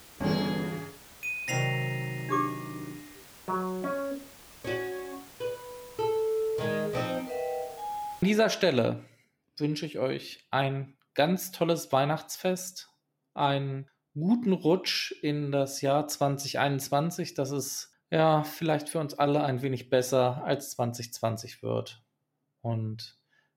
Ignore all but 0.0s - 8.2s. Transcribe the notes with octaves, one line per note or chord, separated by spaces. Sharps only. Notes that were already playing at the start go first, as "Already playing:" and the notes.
G1 G2 C#3 E3 G3 C#4 G#4
D#7
C3 D#3 F#3 A#6 C7 F7
D4 G4 D6
F#3
C#4
C#4 F#4
B4
A4
D#3 G#3
F3 C4 D#4
A#4 B4 D#5 E5 F#5 G5
G#5